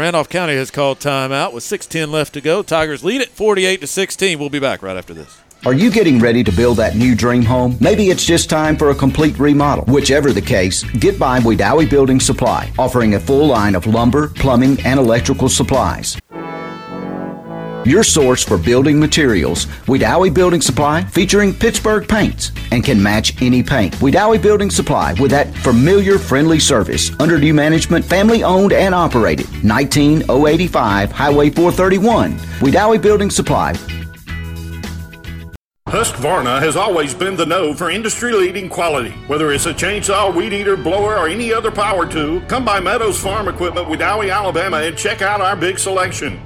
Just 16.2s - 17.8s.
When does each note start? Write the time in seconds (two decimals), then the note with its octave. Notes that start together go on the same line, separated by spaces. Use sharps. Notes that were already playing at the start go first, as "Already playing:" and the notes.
16.31 F#1 F#2 E3 A4
16.87 F#1 F#2 E3
17.44 A1 A2 E3 B4